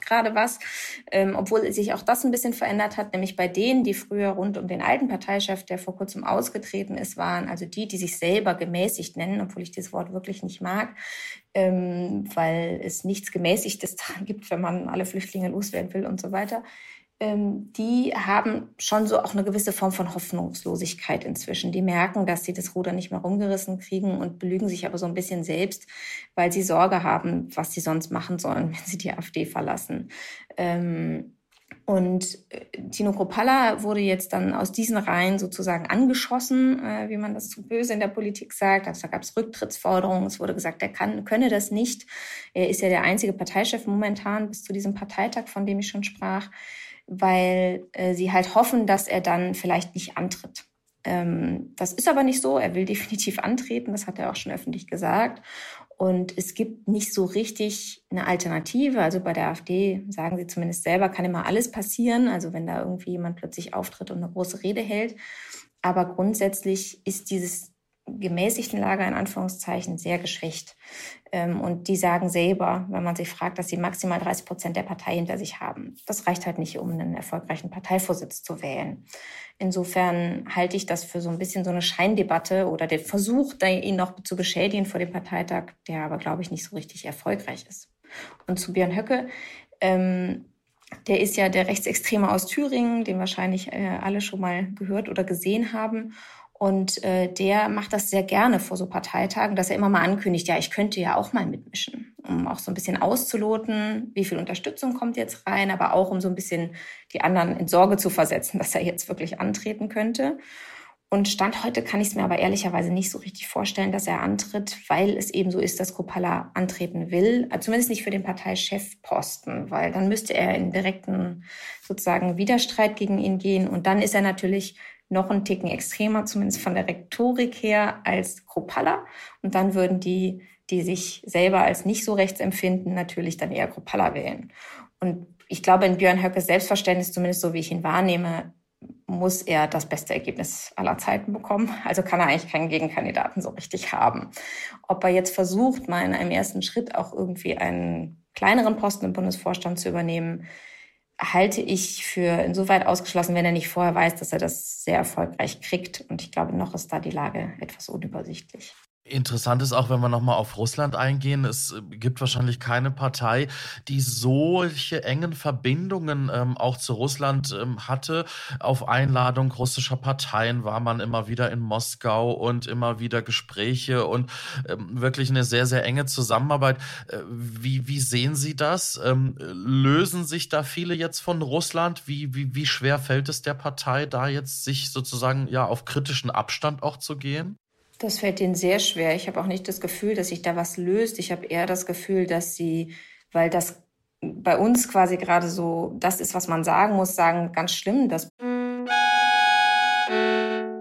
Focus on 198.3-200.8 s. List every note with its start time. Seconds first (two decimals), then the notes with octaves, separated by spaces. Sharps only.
198.41 B3
198.88 F#5 G#5
200.09 A3 F#4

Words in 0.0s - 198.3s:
gerade was. Ähm, obwohl sich auch das ein bisschen verändert hat, nämlich bei denen, die früher rund um den alten Parteichef, der vor kurzem ausgetreten ist, waren, also die, die sich selber gemäßigt nennen, obwohl ich dieses Wort wirklich nicht mag, ähm, weil es nichts Gemäßigtes daran gibt, wenn man alle Flüchtlinge loswerden will und so weiter die haben schon so auch eine gewisse Form von Hoffnungslosigkeit inzwischen. Die merken, dass sie das Ruder nicht mehr rumgerissen kriegen und belügen sich aber so ein bisschen selbst, weil sie Sorge haben, was sie sonst machen sollen, wenn sie die AfD verlassen. Ähm, und äh, Tino Kropalla wurde jetzt dann aus diesen Reihen sozusagen angeschossen, äh, wie man das zu böse in der Politik sagt. Also da gab es Rücktrittsforderungen. Es wurde gesagt, er kann, könne das nicht. Er ist ja der einzige Parteichef momentan bis zu diesem Parteitag, von dem ich schon sprach weil äh, sie halt hoffen, dass er dann vielleicht nicht antritt. Ähm, das ist aber nicht so. Er will definitiv antreten. Das hat er auch schon öffentlich gesagt. Und es gibt nicht so richtig eine Alternative. Also bei der AfD sagen sie zumindest selber, kann immer alles passieren. Also wenn da irgendwie jemand plötzlich auftritt und eine große Rede hält. Aber grundsätzlich ist dieses gemäßigten Lager in Anführungszeichen sehr geschwächt. Ähm, und die sagen selber, wenn man sich fragt, dass sie maximal 30 Prozent der Partei hinter sich haben. Das reicht halt nicht, um einen erfolgreichen Parteivorsitz zu wählen. Insofern halte ich das für so ein bisschen so eine Scheindebatte oder den Versuch, ihn noch zu beschädigen vor dem Parteitag, der aber, glaube ich, nicht so richtig erfolgreich ist. Und zu Björn Höcke, ähm, der ist ja der Rechtsextreme aus Thüringen, den wahrscheinlich äh, alle schon mal gehört oder gesehen haben. Und äh, der macht das sehr gerne vor so Parteitagen, dass er immer mal ankündigt, ja, ich könnte ja auch mal mitmischen, um auch so ein bisschen auszuloten, wie viel Unterstützung kommt jetzt rein, aber auch um so ein bisschen die anderen in Sorge zu versetzen, dass er jetzt wirklich antreten könnte. Und Stand heute kann ich es mir aber ehrlicherweise nicht so richtig vorstellen, dass er antritt, weil es eben so ist, dass Kropala antreten will. Zumindest nicht für den Parteichefposten, weil dann müsste er in direkten sozusagen Widerstreit gegen ihn gehen. Und dann ist er natürlich noch einen Ticken extremer, zumindest von der Rhetorik her, als Kropalla. Und dann würden die, die sich selber als nicht so rechts empfinden, natürlich dann eher Kropalla wählen. Und ich glaube, in Björn Höckes Selbstverständnis, zumindest so wie ich ihn wahrnehme, muss er das beste Ergebnis aller Zeiten bekommen. Also kann er eigentlich keinen Gegenkandidaten so richtig haben. Ob er jetzt versucht, mal in einem ersten Schritt auch irgendwie einen kleineren Posten im Bundesvorstand zu übernehmen, halte ich für insoweit ausgeschlossen, wenn er nicht vorher weiß, dass er das sehr erfolgreich kriegt. Und ich glaube, noch ist da die Lage etwas unübersichtlich. Interessant ist auch, wenn wir nochmal auf Russland eingehen, es gibt wahrscheinlich keine Partei, die solche engen Verbindungen ähm, auch zu Russland ähm, hatte. Auf Einladung russischer Parteien war man immer wieder in Moskau und immer wieder Gespräche und ähm, wirklich eine sehr, sehr enge Zusammenarbeit. Äh, wie, wie sehen Sie das? Ähm, lösen sich da viele jetzt von Russland? Wie, wie, wie schwer fällt es der Partei, da jetzt sich sozusagen ja auf kritischen Abstand auch zu gehen? Das fällt ihnen sehr schwer. Ich habe auch nicht das Gefühl, dass sich da was löst. Ich habe eher das Gefühl, dass sie, weil das bei uns quasi gerade so, das ist, was man sagen muss, sagen, ganz schlimm, dass